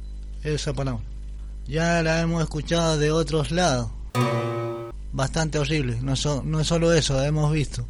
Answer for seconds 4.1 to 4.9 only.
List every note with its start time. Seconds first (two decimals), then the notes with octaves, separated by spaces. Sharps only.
4.15 B2
4.21 A#2